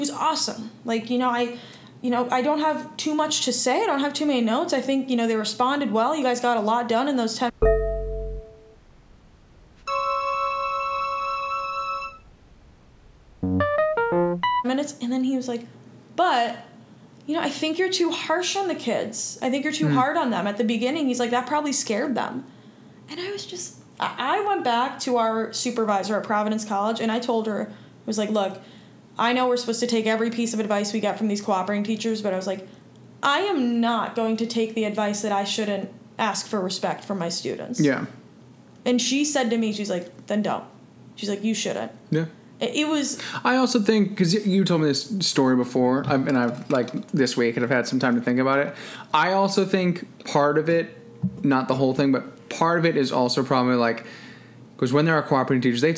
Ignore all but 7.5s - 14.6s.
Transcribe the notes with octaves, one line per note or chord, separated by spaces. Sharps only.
F#1 A4 E5
C#5 C6 C#6 E6
F#2
D5
D#5
A#4
F3
B5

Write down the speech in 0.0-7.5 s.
was awesome. Like, you know, I you know, I don't have too much to say. I don't have too many notes. I think, you know, they responded well. You guys got a lot done in those 10